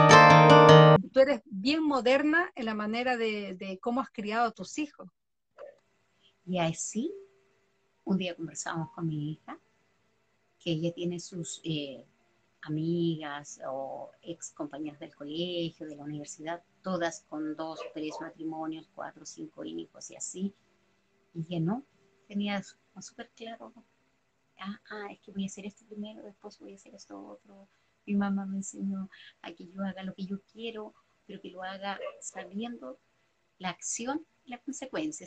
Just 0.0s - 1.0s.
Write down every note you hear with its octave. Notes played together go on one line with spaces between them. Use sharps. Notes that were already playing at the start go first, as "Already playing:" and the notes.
Already playing: D#3 D4 D#5
A#3 A4 C5
D#3
D4
D#3